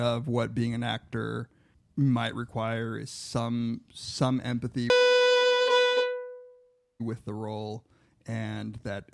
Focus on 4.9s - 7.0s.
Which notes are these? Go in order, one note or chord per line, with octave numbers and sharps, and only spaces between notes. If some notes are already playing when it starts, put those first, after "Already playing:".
Already playing: B4
B4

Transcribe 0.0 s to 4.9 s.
of what being an actor might require is some some empathy